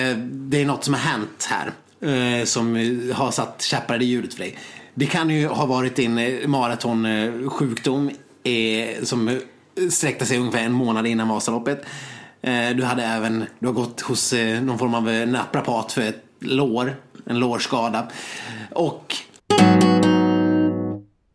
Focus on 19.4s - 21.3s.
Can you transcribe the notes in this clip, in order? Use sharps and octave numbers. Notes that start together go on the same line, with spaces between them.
G#4
G#2 F#3 B3 F#4
F#4
D#4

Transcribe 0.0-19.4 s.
det är något som har hänt här. Eh, som har satt käppar i hjulet för dig. Det kan ju ha varit din maratonsjukdom eh, som sträckte sig ungefär en månad innan Vasaloppet. Du hade även, du har gått hos någon form av naprapat för ett lår, en lårskada. Och